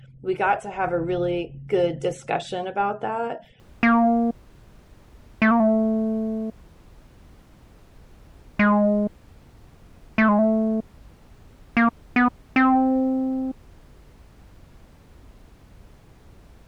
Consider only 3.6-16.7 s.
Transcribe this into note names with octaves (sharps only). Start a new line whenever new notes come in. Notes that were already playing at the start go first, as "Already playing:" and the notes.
A#3
A3
A#3
A3
G#3
A3
G#3
A3
A#3
B3
C4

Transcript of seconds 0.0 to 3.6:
we got to have a really good discussion about that.